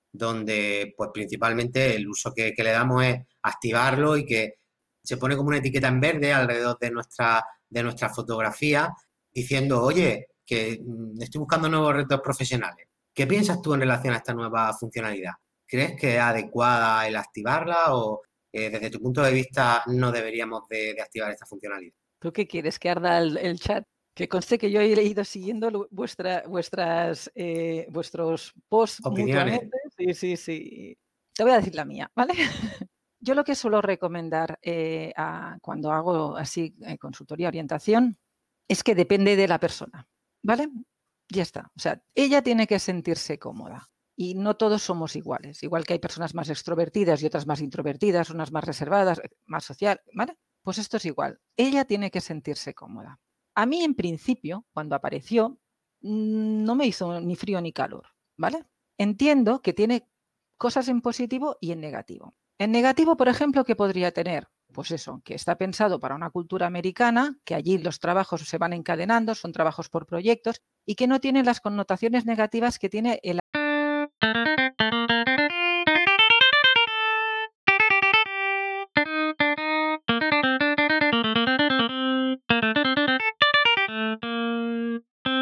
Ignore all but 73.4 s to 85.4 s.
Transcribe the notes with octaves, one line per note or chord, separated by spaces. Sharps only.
D4
A3
A#3
D#4
C4
A3
A#3
A#3
C4
D4
F4
D#4
F4
G4
A4
A#4
C5
D5
C5
A#4
A4
G4
A4
G4
G4
A4
G4
D4
D#4
D4
D#4
A#3
D#4
D4
C4
D4
D4
D#4
D4
A#3
A3
A#3
C4
D4
C4
A#3
C4
A#3
A3
D4
C4
D4
C4
A4
D5
D5
A#4
G4
A3
A#3
C4